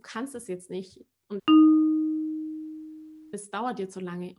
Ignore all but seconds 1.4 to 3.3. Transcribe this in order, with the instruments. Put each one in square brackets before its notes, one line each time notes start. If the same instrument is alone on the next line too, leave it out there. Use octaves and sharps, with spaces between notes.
[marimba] D#4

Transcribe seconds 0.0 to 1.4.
kannst es jetzt nicht und